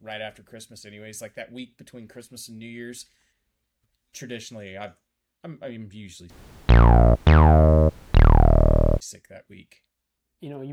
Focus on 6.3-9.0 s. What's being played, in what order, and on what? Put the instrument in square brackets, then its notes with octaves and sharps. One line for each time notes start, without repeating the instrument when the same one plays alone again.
[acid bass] A#1
D#2
D#1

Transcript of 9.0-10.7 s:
sick that week. You know, you